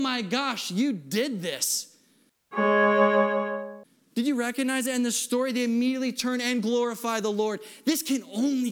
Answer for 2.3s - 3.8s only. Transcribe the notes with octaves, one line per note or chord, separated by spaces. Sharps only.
G#3 C#5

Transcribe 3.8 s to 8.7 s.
Did you recognize it in the story? They immediately turn and glorify the Lord. This can only